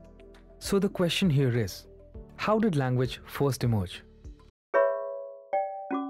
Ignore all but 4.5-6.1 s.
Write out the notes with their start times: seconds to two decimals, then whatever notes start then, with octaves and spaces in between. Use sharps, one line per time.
4.74 G#4 B4 C#5 E5 B5 C#6
5.53 D5 G5
5.91 C#4 F#4 D6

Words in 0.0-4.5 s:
So the question here is how did language first emerge?